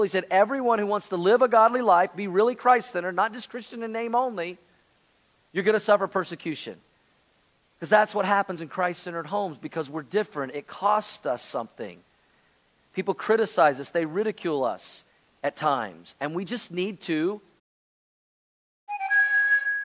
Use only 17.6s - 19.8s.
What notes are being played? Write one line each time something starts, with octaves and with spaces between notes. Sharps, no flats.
G#5
G5
G#6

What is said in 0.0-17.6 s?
He said, everyone who wants to live a godly life, be really Christ centered, not just Christian in name only, you're going to suffer persecution. Because that's what happens in Christ centered homes because we're different. It costs us something. People criticize us, they ridicule us at times, and we just need to